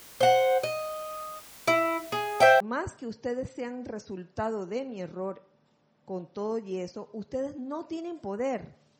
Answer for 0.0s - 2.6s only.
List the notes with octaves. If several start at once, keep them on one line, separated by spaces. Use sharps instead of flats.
C5 F#5
D#5
E4
G#4
C5 E5 G5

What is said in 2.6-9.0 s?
más que ustedes sean resultado de mi error con todo y eso, ustedes no tienen poder.